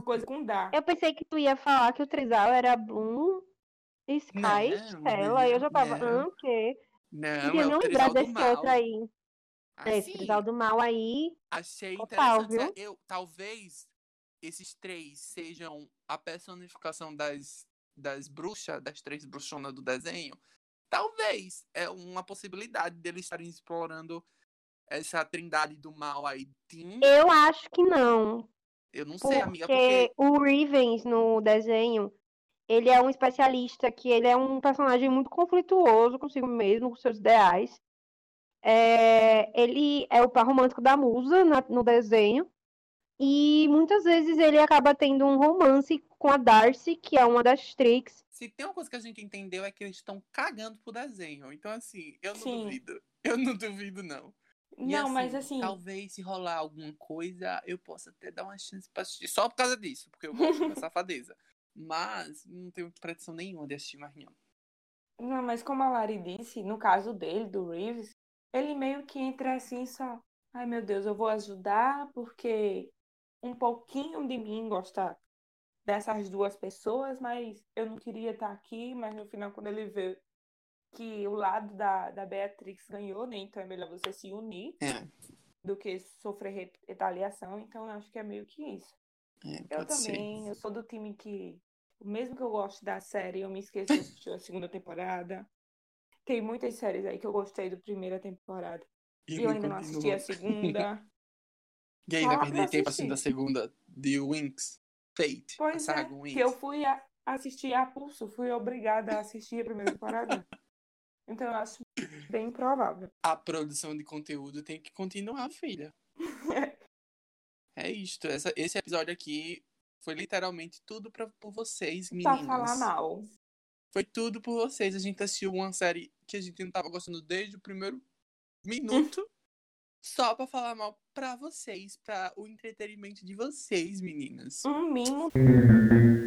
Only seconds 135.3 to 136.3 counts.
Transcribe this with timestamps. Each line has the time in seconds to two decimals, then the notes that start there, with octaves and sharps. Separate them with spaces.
135.36 C3
135.47 B2
135.58 A#2
135.69 A2
135.91 A#2